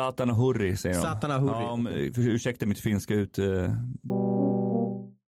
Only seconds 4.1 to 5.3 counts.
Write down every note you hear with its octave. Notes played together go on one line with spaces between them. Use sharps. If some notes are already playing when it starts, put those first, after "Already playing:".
Already playing: B2 G3
C#4
A#3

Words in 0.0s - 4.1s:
Satan och Hurri säger de. Satan och Hurri. Ja, om, ursäkta mitt finska ut, uh, uh,